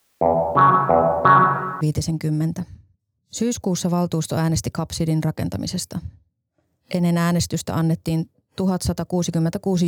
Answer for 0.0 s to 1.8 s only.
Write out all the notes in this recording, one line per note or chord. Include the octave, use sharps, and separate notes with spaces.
E2
C#3 F#3
E2
C#3 F#3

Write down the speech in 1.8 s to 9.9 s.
50. Syyskuussa valtuusto äänesti Kapsidin rakentamisesta. Ennen äänestystä annettiin 1166